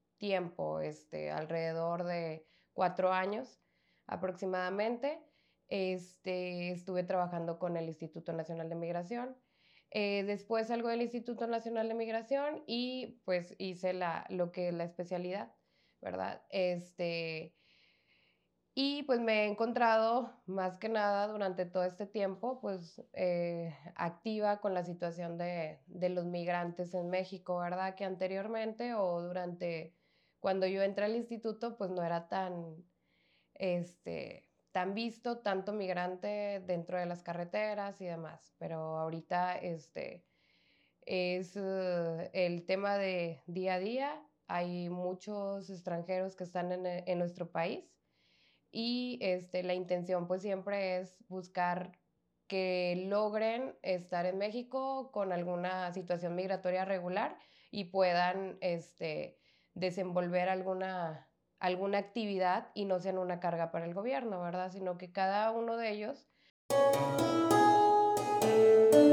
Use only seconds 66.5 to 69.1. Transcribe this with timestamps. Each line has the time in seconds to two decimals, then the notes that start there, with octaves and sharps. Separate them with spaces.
66.70 C#4
66.93 C#3
67.18 E4
67.51 G#4
68.17 G#4
68.42 A3
68.92 D4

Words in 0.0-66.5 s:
tiempo, este, alrededor de cuatro años aproximadamente. Este, estuve trabajando con el Instituto Nacional de Migración. Eh, después salgo del Instituto Nacional de Migración y pues hice la, lo que es la especialidad, ¿verdad? Este, y pues me he encontrado más que nada durante todo este tiempo, pues eh, activa con la situación de, de, los migrantes en México, ¿verdad? Que anteriormente o durante cuando yo entré al instituto, pues no era tan, este, tan visto, tanto migrante dentro de las carreteras y demás. Pero ahorita este, es uh, el tema de día a día. Hay muchos extranjeros que están en, en nuestro país y este, la intención pues siempre es buscar que logren estar en México con alguna situación migratoria regular y puedan este, desenvolver alguna, alguna actividad y no sean una carga para el gobierno, ¿verdad? Sino que cada uno de ellos,